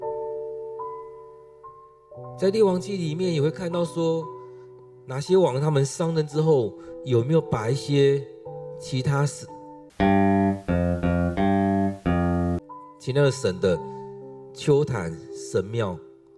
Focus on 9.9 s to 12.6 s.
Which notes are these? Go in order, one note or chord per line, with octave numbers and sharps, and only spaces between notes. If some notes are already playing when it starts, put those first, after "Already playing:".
G2
F2
F2
G2
F2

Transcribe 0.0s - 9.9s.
在列王记里面也会看到说，哪些王他们上任之后，有没有把一些其他事